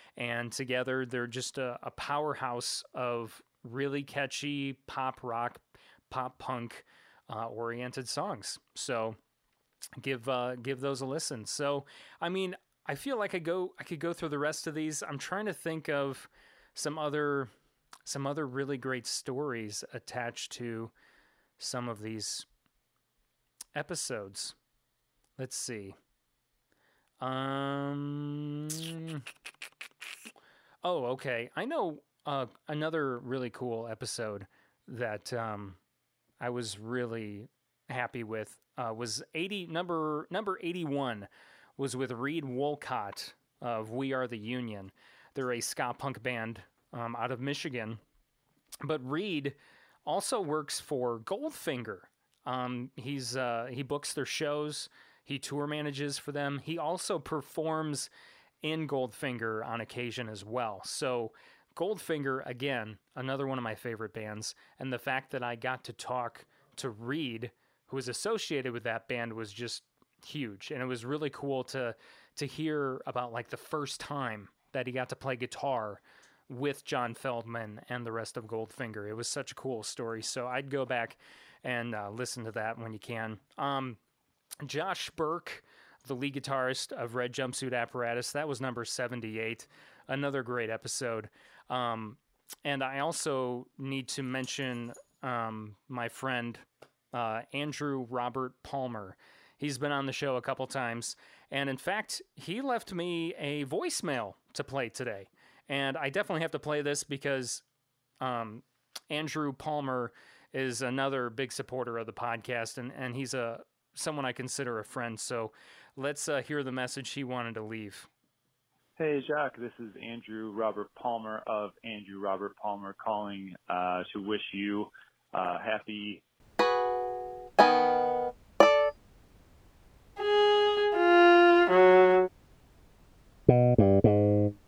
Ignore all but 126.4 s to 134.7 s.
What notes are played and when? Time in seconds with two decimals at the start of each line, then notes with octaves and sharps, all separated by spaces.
126.59 F#4 G#4 B4
127.59 D#3 B3 D#5 G#5
128.60 A4 D5
130.21 G#4
130.97 F4
131.70 F#3
133.48 B2
133.78 G2
134.04 G#2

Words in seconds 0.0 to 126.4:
and together they're just a, a powerhouse of really catchy pop rock, pop punk uh, oriented songs. So give uh, give those a listen. So I mean, I feel like I go I could go through the rest of these. I'm trying to think of some other some other really great stories attached to some of these episodes. Let's see. Um Oh, okay. I know uh, another really cool episode that um, I was really happy with uh, was 80 number number 81 was with Reed Wolcott of We Are the Union. They're a ska punk band um, out of Michigan, but Reed also works for Goldfinger. Um, he's uh, he books their shows. He tour manages for them. He also performs in Goldfinger on occasion as well. So Goldfinger again, another one of my favorite bands, and the fact that I got to talk to Reed, who was associated with that band, was just huge, and it was really cool to to hear about like the first time that he got to play guitar with John Feldmann and the rest of Goldfinger. It was such a cool story. So I'd go back and uh, listen to that when you can. Um, Josh Burke, the lead guitarist of Red Jumpsuit Apparatus, that was number 78. Another great episode. Um, and I also need to mention um, my friend uh, Andrew Robert Palmer. He's been on the show a couple times. And in fact, he left me a voicemail to play today. And I definitely have to play this because um, Andrew Palmer is another big supporter of the podcast, and, and he's a someone I consider a friend. So let's uh, hear the message he wanted to leave. Hey, Jacques, this is Andrew Robert Palmer of Andrew Robert Palmer calling uh, to wish you uh, happy